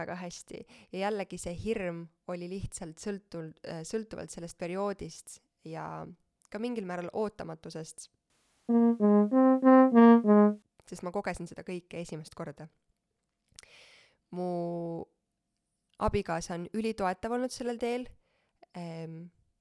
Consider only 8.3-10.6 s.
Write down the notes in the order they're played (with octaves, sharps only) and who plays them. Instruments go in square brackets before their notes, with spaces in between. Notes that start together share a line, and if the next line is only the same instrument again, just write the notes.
[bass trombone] A#3
G#3
C4
C4
A#3
G#3